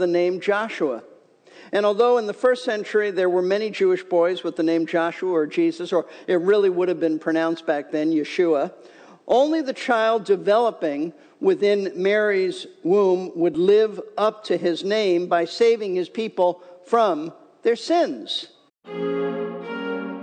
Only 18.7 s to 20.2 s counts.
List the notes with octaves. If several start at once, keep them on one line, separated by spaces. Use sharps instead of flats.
F3 A#3 C#4 G#4
G3 A#3 C#4 A#4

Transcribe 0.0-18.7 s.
the name Joshua. And although in the first century there were many Jewish boys with the name Joshua or Jesus, or it really would have been pronounced back then Yeshua, only the child developing within Mary's womb would live up to his name by saving his people from their sins.